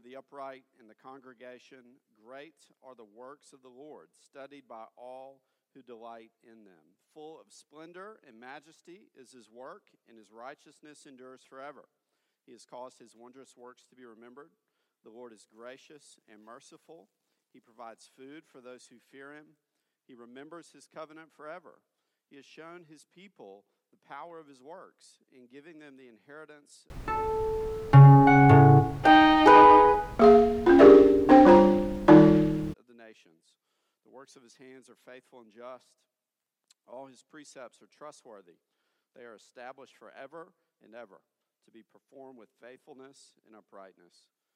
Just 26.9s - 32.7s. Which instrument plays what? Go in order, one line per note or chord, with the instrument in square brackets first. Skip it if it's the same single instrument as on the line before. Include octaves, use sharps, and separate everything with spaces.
[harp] A4
C#3
F#5
A2
[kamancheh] D#4 [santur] G5
[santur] G#4 B4
[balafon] A#3 G#4 F5
C#4 F4
D4 G4 G#4 A#4 D5 E5
C4 D4 C5 G5
G3 F4 C5 A#5
D#3 G3 D#4 F4 D5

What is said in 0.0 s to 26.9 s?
the upright and the congregation. Great are the works of the Lord, studied by all who delight in them. Full of splendor and majesty is his work, and his righteousness endures forever. He has caused his wondrous works to be remembered. The Lord is gracious and merciful. He provides food for those who fear him. He remembers his covenant forever. He has shown his people the power of his works in giving them the inheritance